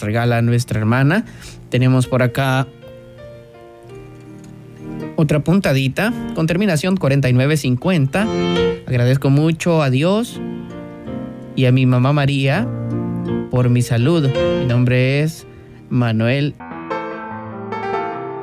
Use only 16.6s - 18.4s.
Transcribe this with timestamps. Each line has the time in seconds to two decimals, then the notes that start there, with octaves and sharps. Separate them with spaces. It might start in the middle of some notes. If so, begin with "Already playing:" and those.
Already playing: E2
16.71 E3
16.90 A3 A4 C5
17.11 A3
17.31 A2
17.52 G3
17.72 A#3 A4
17.83 G4
17.92 E3 F4 A4
18.12 C3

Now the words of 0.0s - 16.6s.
regala nuestra hermana. Tenemos por acá otra puntadita con terminación 4950. Agradezco mucho a Dios y a mi mamá María por mi salud. Mi nombre es Manuel